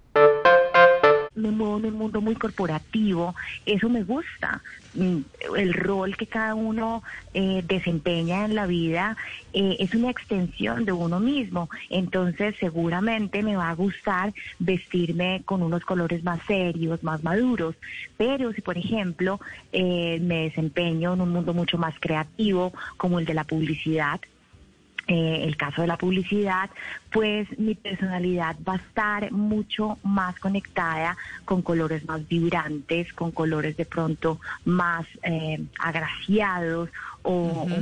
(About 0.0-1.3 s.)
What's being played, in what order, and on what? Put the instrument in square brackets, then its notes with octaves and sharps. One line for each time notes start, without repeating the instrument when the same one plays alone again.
[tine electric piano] A4 D5
C5 F5
C5 F5
A4 D5